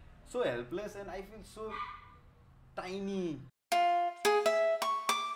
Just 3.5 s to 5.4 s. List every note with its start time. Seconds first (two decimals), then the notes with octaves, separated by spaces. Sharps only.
3.72 F4
4.25 G#4
4.46 E5
4.82 C#6
5.09 D6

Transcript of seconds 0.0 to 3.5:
so helpless and I feel so tiny